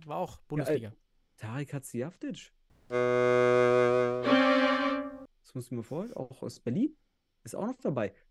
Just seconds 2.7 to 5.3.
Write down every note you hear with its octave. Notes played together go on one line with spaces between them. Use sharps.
B2
C4 C#4 D5